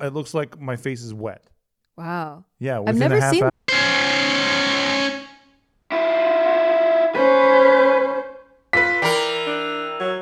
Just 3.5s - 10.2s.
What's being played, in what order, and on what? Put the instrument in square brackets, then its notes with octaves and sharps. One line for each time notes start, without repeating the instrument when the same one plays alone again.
[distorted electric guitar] C#4 C5
[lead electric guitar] E4 F4
[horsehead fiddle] C#4 C5 [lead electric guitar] B4
[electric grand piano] F4 A4 B4 [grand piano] B6
[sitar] E3 A#4 [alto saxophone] D5 [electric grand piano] G5 A#5
[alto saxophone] D4
F#3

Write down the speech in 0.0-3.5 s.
It looks like my face is wet. Wow. Yeah, within never seen hour.